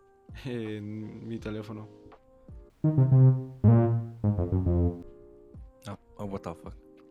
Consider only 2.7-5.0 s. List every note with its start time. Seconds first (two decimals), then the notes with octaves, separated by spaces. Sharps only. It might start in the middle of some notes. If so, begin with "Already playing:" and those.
2.84 D#3
2.98 C3
3.12 C3
3.64 G#2
3.68 A#2
4.24 G#2
4.38 F2
4.52 F#2
4.66 F2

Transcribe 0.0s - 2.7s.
en mi teléfono.